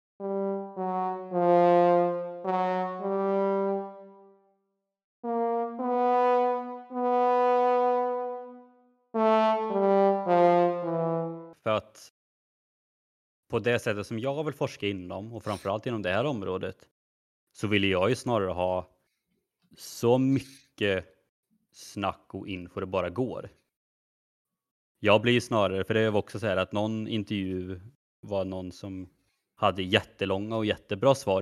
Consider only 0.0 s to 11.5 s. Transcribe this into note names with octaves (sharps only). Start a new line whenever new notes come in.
G3
F#3
F3
F#3
G3
A#3
B3
B3
A3
G3
F3
E3